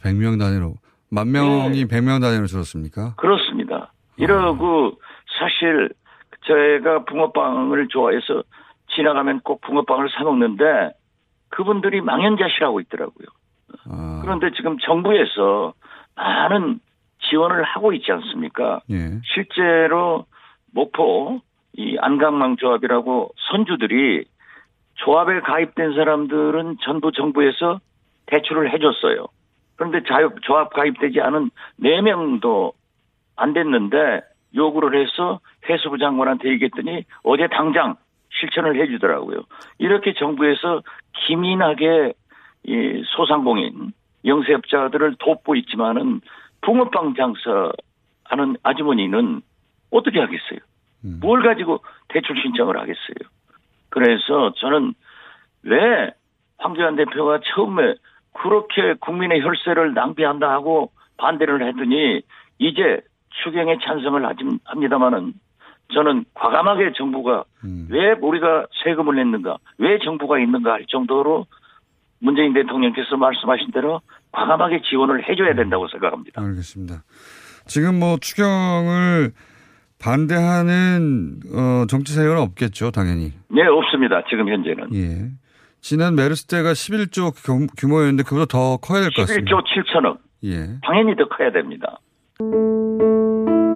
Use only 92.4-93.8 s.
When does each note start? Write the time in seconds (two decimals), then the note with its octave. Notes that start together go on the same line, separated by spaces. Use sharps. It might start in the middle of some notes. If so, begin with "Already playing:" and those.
Already playing: A3
92.52 A3
93.00 A3
93.47 E4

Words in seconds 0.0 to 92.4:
100명 단위로. 만 명이 100명 단위로 줄었습니까? 그렇습니다. 이러고 사실 제가 붕어빵을 좋아해서 지나가면 꼭 붕어빵을 사 먹는데 그분들이 망연자실하고 있더라고요. 아, 그런데 지금 정부에서 많은 지원을 하고 있지 않습니까? 예. 실제로 목포 이 안강망 조합이라고 선주들이 조합에 가입된 사람들은 전부 정부에서 대출을 해줬어요. 그런데 자유, 조합 가입되지 않은 4명도 안 됐는데 요구를 해서 해수부 장관한테 얘기했더니 어제 당장 실천을 해주더라고요. 이렇게 정부에서 기민하게 이 소상공인 영세업자들을 돕고 있지만은 붕어빵 장사하는 아주머니는 어떻게 하겠어요? 음. 뭘 가지고 대출 신청을 하겠어요? 그래서 저는 왜 황교안 대표가 처음에 그렇게 국민의 혈세를 낭비한다 하고 반대를 했더니 이제 추경에 찬성을 하지- 합니다마는 저는 과감하게 정부가 음. 왜 우리가 세금을 냈는가, 왜 정부가 있는가 할 정도로 문재인 대통령께서 말씀하신 대로 과감하게 지원을 해줘야 된다고 생각합니다. 알겠습니다. 지금 뭐 추경을 반대하는 어, 정치 세력은 없겠죠, 당연히. 네, 없습니다. 지금 현재는. 예. 지난 메르스 때가 11조 규- 규모였는데 그보다 더 커야 될것 같습니다. 11조 7천억. 예. 당연히 더 커야 됩니다.